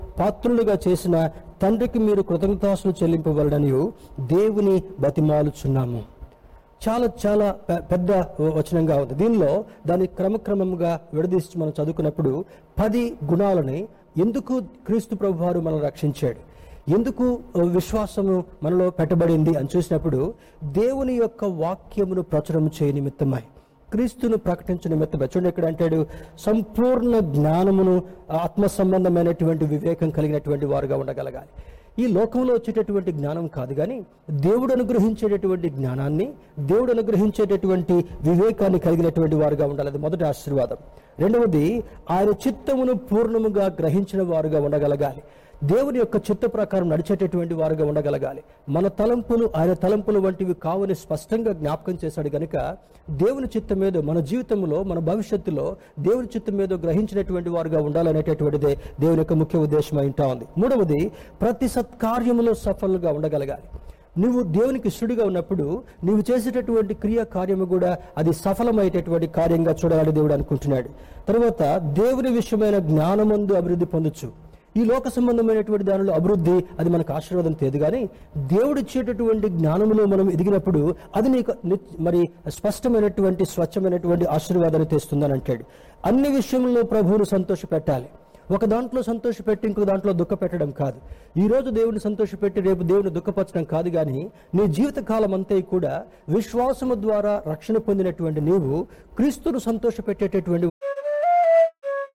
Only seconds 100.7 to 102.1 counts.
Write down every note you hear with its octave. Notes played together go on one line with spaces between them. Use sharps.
C#5
C#5
D5
F5
E5
C#5